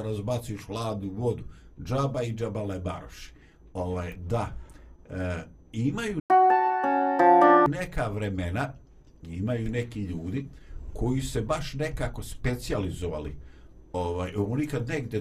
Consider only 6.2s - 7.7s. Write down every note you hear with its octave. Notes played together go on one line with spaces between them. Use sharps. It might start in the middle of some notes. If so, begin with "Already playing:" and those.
F#4
A5
C#4
F3
D4